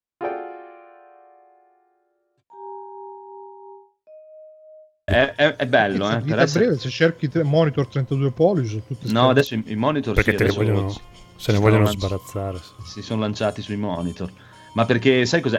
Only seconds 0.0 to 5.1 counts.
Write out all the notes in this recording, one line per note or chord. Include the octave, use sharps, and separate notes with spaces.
F4 F#4 G#4 A4 D5 G5
G4 G#5 A#5
D#5